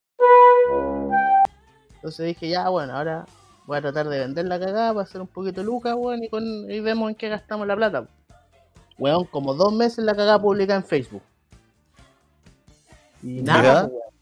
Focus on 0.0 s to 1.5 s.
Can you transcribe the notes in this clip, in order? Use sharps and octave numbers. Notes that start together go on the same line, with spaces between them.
B4
C#2
G5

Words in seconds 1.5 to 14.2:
Entonces dije, ya, bueno, ahora voy a tratar de vender la cagada para hacer un poquito de lucas, weón, y, con, y vemos en qué gastamos la plata. Weón, como dos meses la cagada publicada en Facebook. Y nada, weón,